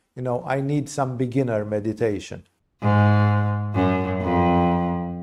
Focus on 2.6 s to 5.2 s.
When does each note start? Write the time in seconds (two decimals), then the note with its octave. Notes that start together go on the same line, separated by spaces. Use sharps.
2.82 G#2
3.75 F#2
4.21 F2